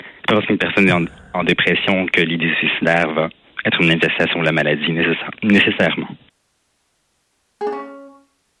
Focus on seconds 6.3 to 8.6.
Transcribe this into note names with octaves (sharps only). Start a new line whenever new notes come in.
G#4
D4
C#4